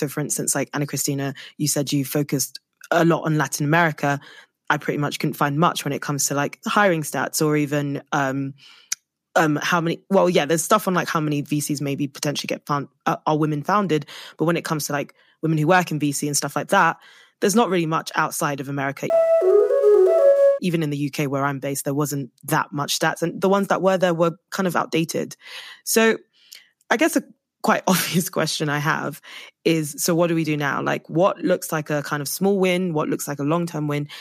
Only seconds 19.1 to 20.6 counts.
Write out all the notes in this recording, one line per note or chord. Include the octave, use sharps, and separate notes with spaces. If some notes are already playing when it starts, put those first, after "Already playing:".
Already playing: E5
F#4
G#4
B4
C#5
G#4
F#4
E5
C#5
C#5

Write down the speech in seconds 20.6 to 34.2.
Even in the UK where I'm based, there wasn't that much stats, and the ones that were there were kind of outdated. So I guess a quite obvious question I have is so what do we do now? Like what looks like a kind of small win, what looks like a long-term win,